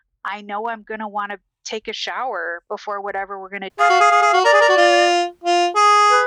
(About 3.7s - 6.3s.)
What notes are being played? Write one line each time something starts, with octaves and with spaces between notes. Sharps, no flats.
G#4 F5
F#4
G#4
G#4
G#4
F#4
A#4 D5
G#4
A#4
F#4
F4
F4
G#4
B4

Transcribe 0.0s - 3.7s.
I know I'm going to want to take a shower before whatever we're going to